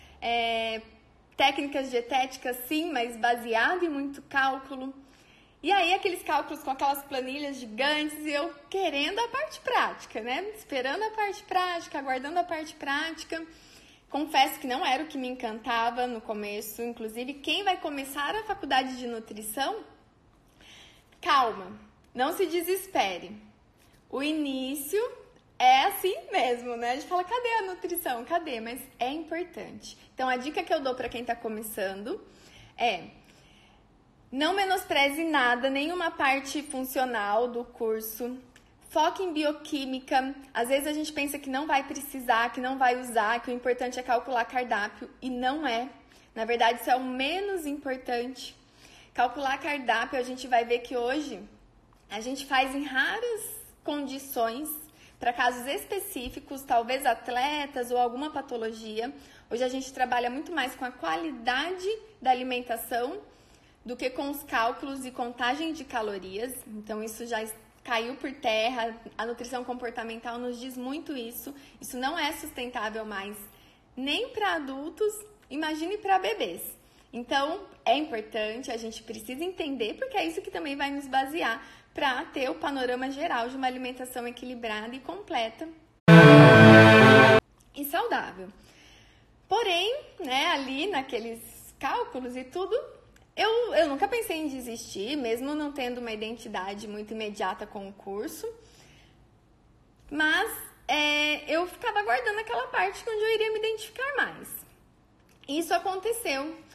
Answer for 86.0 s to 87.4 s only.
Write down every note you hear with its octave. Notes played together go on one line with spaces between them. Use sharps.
E3 A3
D3
B2
A2
C3
C3